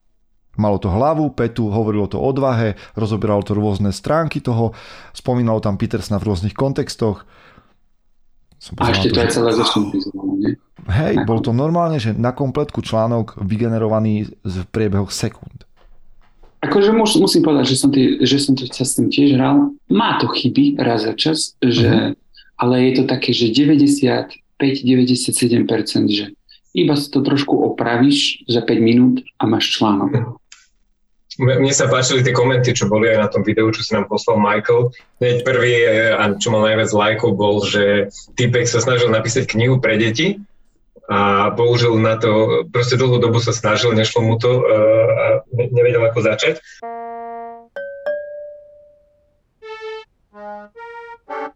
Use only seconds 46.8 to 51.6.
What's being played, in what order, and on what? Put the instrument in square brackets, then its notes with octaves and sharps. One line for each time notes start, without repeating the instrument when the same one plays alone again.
[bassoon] A#3
[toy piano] C#5
D5
[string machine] A4
[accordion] G#3
A#4
C#4 D4 G4 A4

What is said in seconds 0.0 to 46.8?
Malo to hlavu, petu, hovorilo to o odvahe, rozoberalo to rôzne stránky toho, spomínalo tam Petersna v rôznych kontextoch. Som a ešte to aj celé nie? Hej, bol to normálne, že na kompletku článok vygenerovaný v priebehoch sekúnd. Akože mus, musím povedať, že som, tý, že som to s tým tiež hral. Má to chyby raz za čas, že, uh-huh. ale je to také, že 95-97%, že iba si to trošku opravíš za 5 minút a máš článok. Mne sa páčili tie komenty, čo boli aj na tom videu, čo si nám poslal Michael. Hneď prvý, a čo mal najviac lajkov, bol, že typek sa snažil napísať knihu pre deti a použil na to, proste dlhú dobu sa snažil, nešlo mu to a nevedel ako začať